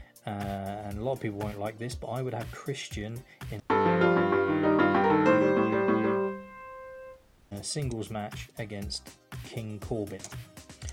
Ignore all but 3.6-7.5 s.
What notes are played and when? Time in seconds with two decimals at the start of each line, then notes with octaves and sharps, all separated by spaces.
3.70 G2 A4
3.86 F3
4.01 G3 F4
4.17 G2
4.32 G2
4.48 D#3
4.63 G3 D#4
4.79 G2 F4
4.94 G2 G4
5.04 A#4
5.10 D#3 A4
5.26 A2 C5
5.41 G3
5.57 A2
5.72 G3
5.88 A2
6.04 G3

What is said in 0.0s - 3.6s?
Uh, and a lot of people won't like this, but I would have Christian in